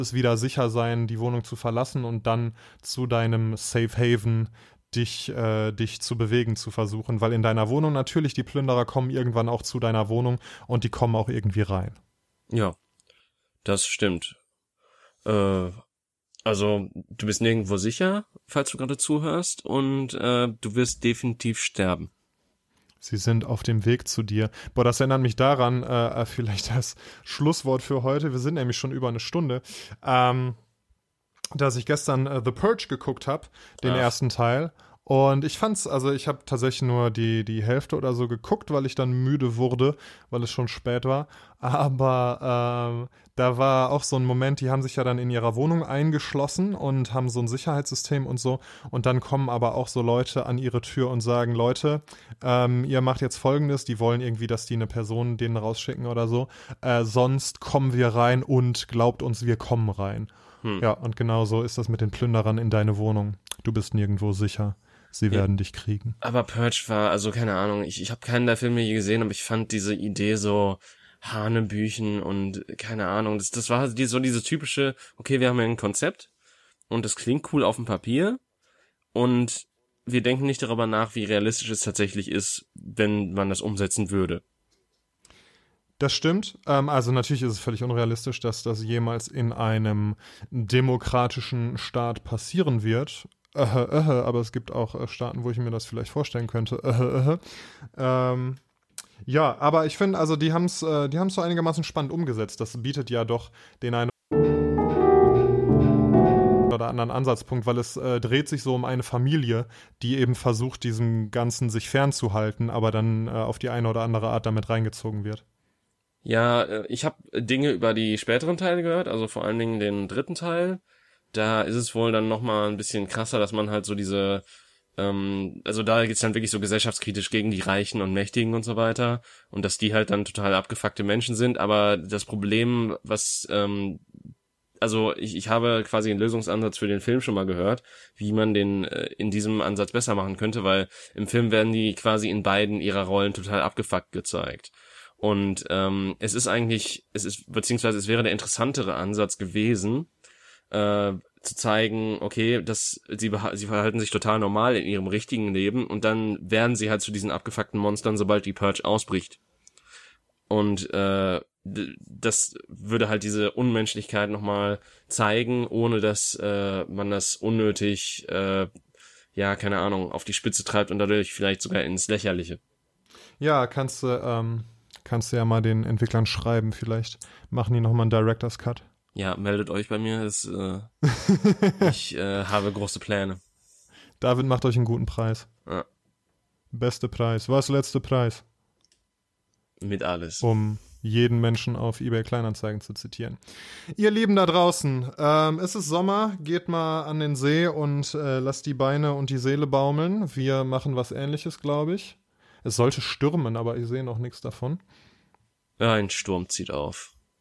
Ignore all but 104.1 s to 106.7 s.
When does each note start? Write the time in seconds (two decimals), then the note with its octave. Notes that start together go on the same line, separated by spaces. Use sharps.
104.31 D#2 D3 A4
104.77 D#2 D#3 G#4
104.96 F#4
105.00 G4
105.23 B1 A#2
105.69 E1 D2 D3
106.13 A#1 G#2 E3 F#4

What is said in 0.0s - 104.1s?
es wieder sicher sein, die Wohnung zu verlassen und dann zu deinem Safe Haven dich, äh, dich zu bewegen, zu versuchen. Weil in deiner Wohnung natürlich die Plünderer kommen irgendwann auch zu deiner Wohnung und die kommen auch irgendwie rein. Ja, das stimmt. Äh, also du bist nirgendwo sicher, falls du gerade zuhörst, und äh, du wirst definitiv sterben. Sie sind auf dem Weg zu dir. Boah, das erinnert mich daran, äh, vielleicht das Schlusswort für heute. Wir sind nämlich schon über eine Stunde. Ähm, dass ich gestern äh, The Purge geguckt habe, den Ach. ersten Teil. Und ich fand's, also ich habe tatsächlich nur die, die Hälfte oder so geguckt, weil ich dann müde wurde, weil es schon spät war. Aber ähm, da war auch so ein Moment, die haben sich ja dann in ihrer Wohnung eingeschlossen und haben so ein Sicherheitssystem und so. Und dann kommen aber auch so Leute an ihre Tür und sagen, Leute, ähm, ihr macht jetzt folgendes, die wollen irgendwie, dass die eine Person denen rausschicken oder so. Äh, sonst kommen wir rein und glaubt uns, wir kommen rein. Hm. Ja, und genau so ist das mit den Plünderern in deine Wohnung. Du bist nirgendwo sicher. Sie werden ja. dich kriegen. Aber Purge war, also keine Ahnung, ich, ich habe keinen der Filme je gesehen, aber ich fand diese Idee so Hanebüchen und keine Ahnung, das, das war die, so diese typische, okay, wir haben ja ein Konzept und das klingt cool auf dem Papier und wir denken nicht darüber nach, wie realistisch es tatsächlich ist, wenn man das umsetzen würde. Das stimmt. Ähm, also natürlich ist es völlig unrealistisch, dass das jemals in einem demokratischen Staat passieren wird. Äh, äh, aber es gibt auch äh, Staaten, wo ich mir das vielleicht vorstellen könnte. Äh, äh, ähm, ja, aber ich finde, also die haben es äh, die haben's so einigermaßen spannend umgesetzt. Das bietet ja doch den einen